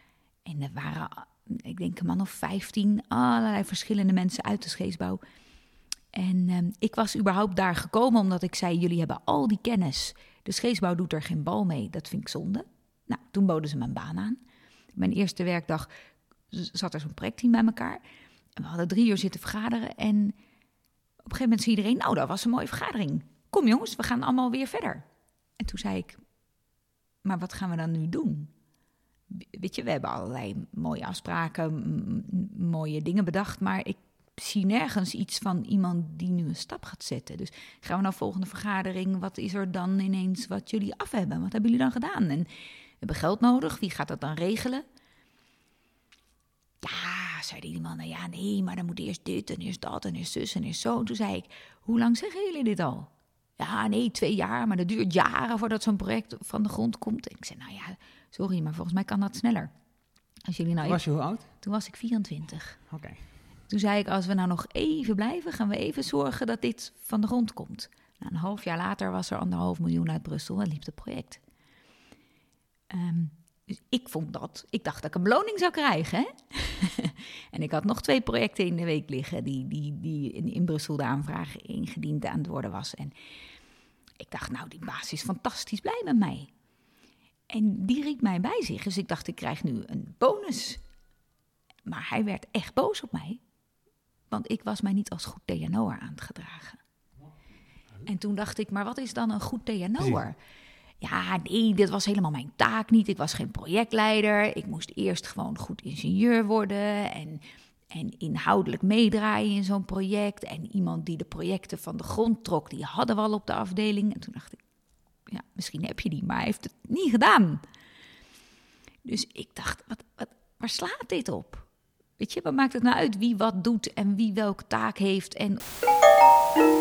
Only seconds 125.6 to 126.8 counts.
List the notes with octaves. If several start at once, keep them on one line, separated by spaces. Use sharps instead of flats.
B4 G#5
D5 E5 G5 D6 D#6
G5 A#5
D#4 F4 A#4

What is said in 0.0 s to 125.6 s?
En er waren, ik denk, een man of vijftien, allerlei verschillende mensen uit de scheepsbouw. En ehm, ik was überhaupt daar gekomen omdat ik zei: Jullie hebben al die kennis. De scheepsbouw doet er geen bal mee. Dat vind ik zonde. Nou, toen boden ze mijn baan aan. Mijn eerste werkdag zat er zo'n projectteam bij elkaar. En we hadden drie uur zitten vergaderen. En op een gegeven moment zei iedereen: Nou, dat was een mooie vergadering. Kom jongens, we gaan allemaal weer verder. En toen zei ik: Maar wat gaan we dan nu doen? Weet je, we hebben allerlei mooie afspraken, mooie dingen bedacht. Maar ik zie nergens iets van iemand die nu een stap gaat zetten. Dus gaan we naar de volgende vergadering? Wat is er dan ineens wat jullie af hebben? Wat hebben jullie dan gedaan? En we hebben geld nodig. Wie gaat dat dan regelen? Ja, zei die man. Nou ja, nee, maar dan moet eerst dit en eerst dat en eerst zus en eerst zo. En toen zei ik, hoe lang zeggen jullie dit al? Ja, nee, twee jaar, maar dat duurt jaren voordat zo'n project van de grond komt. En ik zei, nou ja, sorry, maar volgens mij kan dat sneller. Als jullie nou Was je hoe oud? Toen was ik 24. Oké. Toen zei ik, als we nou nog even blijven, gaan we even zorgen dat dit van de grond komt. Nou, een half jaar later was er anderhalf miljoen uit Brussel en liep het project. Ehm, dus ik vond dat, ik dacht dat ik een beloning zou krijgen. Hè? en ik had nog twee projecten in de week liggen die, die, die in, in Brussel de aanvraag ingediend aan het worden was. En ik dacht, nou, die baas is fantastisch blij met mij. En die riep mij bij zich, dus ik dacht, ik krijg nu een bonus. Maar hij werd echt boos op mij. Want ik was mij niet als goed TNO'er aan het gedragen. En toen dacht ik, maar wat is dan een goed TNO'er? Ja, nee, dit was helemaal mijn taak niet. Ik was geen projectleider. Ik moest eerst gewoon goed ingenieur worden en, en inhoudelijk meedraaien in zo'n project. En iemand die de projecten van de grond trok, die hadden we al op de afdeling. En toen dacht ik, ja, misschien heb je die, maar hij heeft het niet gedaan. Dus ik dacht, wat, wat, waar slaat dit op? Weet je, wat maakt het nou uit wie wat doet en wie welke taak heeft en